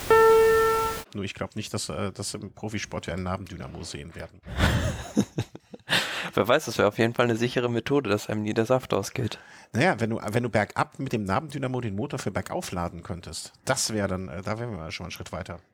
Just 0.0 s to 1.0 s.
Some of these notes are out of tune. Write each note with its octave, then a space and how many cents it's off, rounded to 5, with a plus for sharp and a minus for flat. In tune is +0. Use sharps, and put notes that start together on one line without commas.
A4 +25